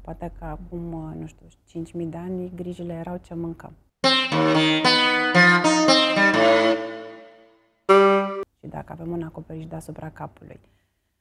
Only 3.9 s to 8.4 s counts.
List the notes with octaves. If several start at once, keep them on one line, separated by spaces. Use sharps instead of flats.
C4
D#2
D#3
B3
F3
D#4
C4
G3
A2
G3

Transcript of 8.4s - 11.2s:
și dacă avem un acoperiș deasupra capului.